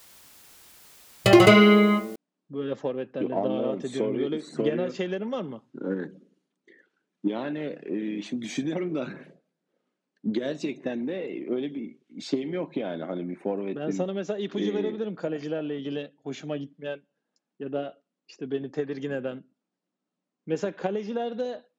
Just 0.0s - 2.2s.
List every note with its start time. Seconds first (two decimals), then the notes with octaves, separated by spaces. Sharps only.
1.26 G3
1.33 F4
1.40 F#3
1.47 G#3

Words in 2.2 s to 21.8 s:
böyle forvetlerle daha rahat ediyorum. Soruyu- Böyle soruyu- genel şeylerin var mı? Evet. Yani e, şimdi düşünüyorum da gerçekten de öyle bir şeyim yok yani hani bir forvetin. Ben sana mesela ipucu Ee, verebilirim kalecilerle ilgili hoşuma gitmeyen ya da işte beni tedirgin eden. Mesela kalecilerde